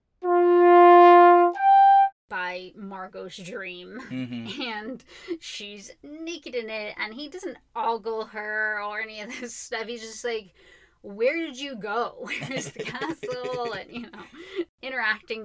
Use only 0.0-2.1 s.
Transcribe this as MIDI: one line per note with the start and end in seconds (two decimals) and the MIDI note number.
0.25 1.48 65
1.56 2.04 79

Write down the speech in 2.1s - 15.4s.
by Margo's dream. hmm And she's naked in it, and he doesn't ogle her or any of this stuff. He's just like, Where did you go? Where's the castle? And, you know, interacting